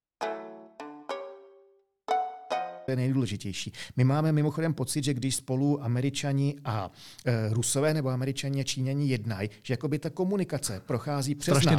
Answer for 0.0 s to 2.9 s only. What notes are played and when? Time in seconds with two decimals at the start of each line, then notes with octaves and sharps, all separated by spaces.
0.21 E3 F#3 A3
0.80 D3
1.09 G4 C#5
2.08 A4 F#5
2.50 F3 D#5 F#5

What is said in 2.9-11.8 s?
je nejdůležitější. My máme mimochodem pocit, že když spolu američani a e, rusové nebo američani a číňani jednají, že jakoby ta komunikace prochází přes Strašně nás.